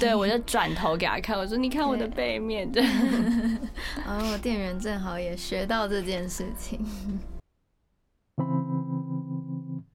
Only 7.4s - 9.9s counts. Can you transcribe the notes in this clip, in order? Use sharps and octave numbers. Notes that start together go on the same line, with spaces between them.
C#3 E3 C4 B5